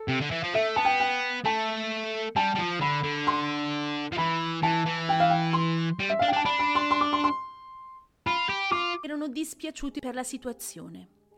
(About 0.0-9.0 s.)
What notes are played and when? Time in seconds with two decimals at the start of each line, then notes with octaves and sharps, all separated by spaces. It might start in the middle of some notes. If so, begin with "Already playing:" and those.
Already playing: A4
0.08 C3
0.21 D3
0.31 E3
0.43 F3
0.54 A3 E5
0.76 B3 A5
0.85 G5
1.00 G5
1.45 A3 A5
2.36 G3 A5
2.55 G3
2.59 F3
2.81 D3 B5
3.03 D3
3.27 C6
4.12 F3
4.18 E3 B5
4.62 E3 A5
4.86 E3
5.09 G5
5.20 F5
5.30 G5
5.53 C6
5.99 G3
6.10 E5
6.19 D4 F5
6.28 G5
6.33 D4
6.36 A5
6.45 D4 B5
6.59 B5
6.75 C6
6.91 C6
7.01 D6
7.13 C6
7.24 C6
8.26 F4 B5
8.49 G4
8.72 F4 D6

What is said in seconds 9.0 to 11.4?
erano dispiaciuti per la situazione.